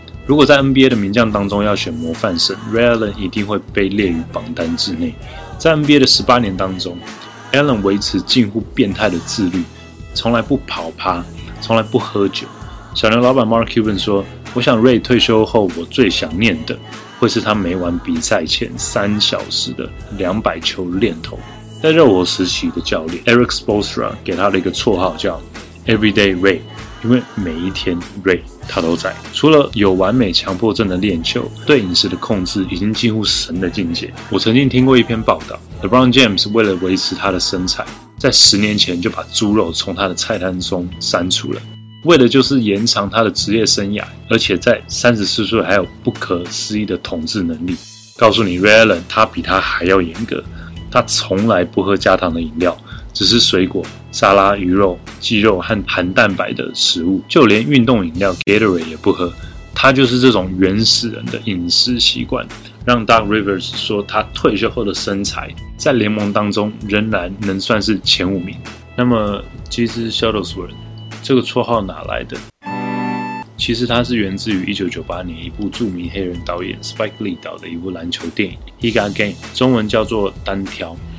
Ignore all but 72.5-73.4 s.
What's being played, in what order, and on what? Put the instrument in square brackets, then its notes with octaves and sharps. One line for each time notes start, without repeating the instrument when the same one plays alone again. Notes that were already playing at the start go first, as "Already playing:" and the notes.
[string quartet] B2 G3 B3 D4 A5